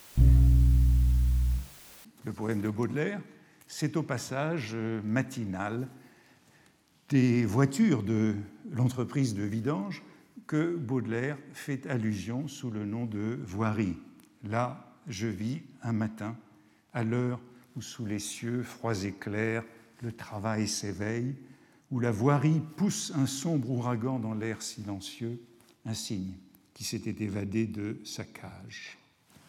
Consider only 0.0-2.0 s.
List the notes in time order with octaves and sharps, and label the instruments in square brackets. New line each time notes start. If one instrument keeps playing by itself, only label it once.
[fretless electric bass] B1 C#3